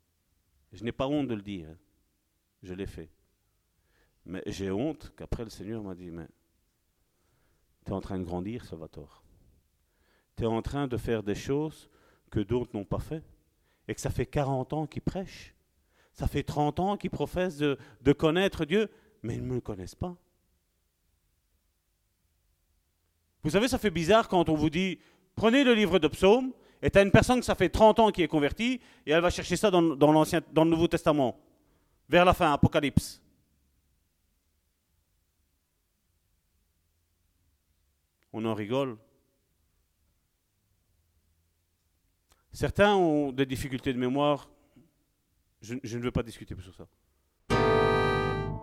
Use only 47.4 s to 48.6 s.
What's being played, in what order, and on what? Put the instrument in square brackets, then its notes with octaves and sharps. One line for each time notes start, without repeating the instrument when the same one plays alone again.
[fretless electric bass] G#1 A#2 D3 [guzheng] A3 D#4 A4 [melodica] B3 [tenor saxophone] G4